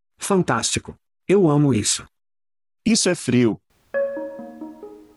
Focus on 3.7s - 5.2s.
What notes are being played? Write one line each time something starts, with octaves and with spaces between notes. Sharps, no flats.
A#3 C#5
D#4
A#3
D#4
G#4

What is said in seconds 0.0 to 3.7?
Fantástico. Eu amo isso. Isso é frio,